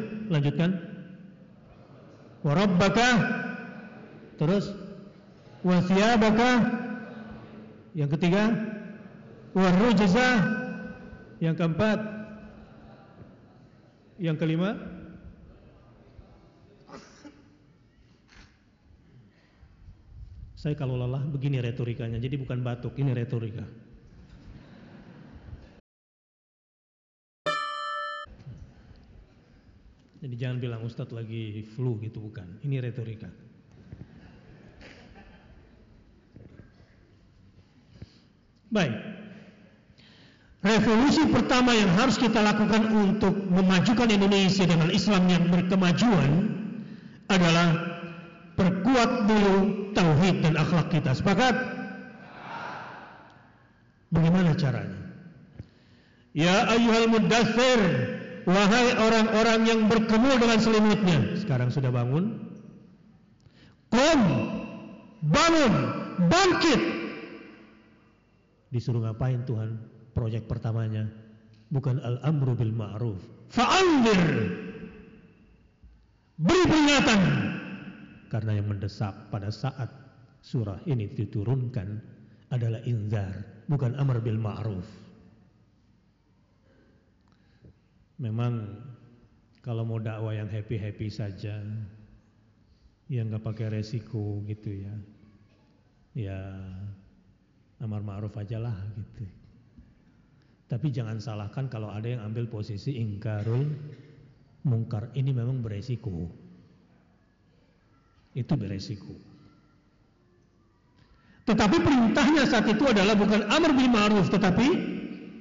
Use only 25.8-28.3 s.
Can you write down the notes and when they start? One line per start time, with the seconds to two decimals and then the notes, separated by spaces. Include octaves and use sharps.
27.46 D5 D#6 E6 A6